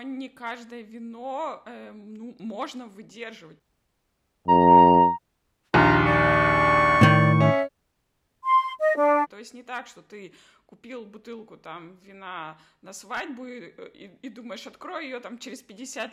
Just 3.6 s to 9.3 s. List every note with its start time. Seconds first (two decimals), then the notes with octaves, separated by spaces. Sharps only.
4.48 F2 A#5
5.74 A#1 D#2 F4 A#5
6.06 D5 C#6
7.01 A2 D#3
7.40 C#4 E5
8.44 C6
8.80 D#5
8.96 D4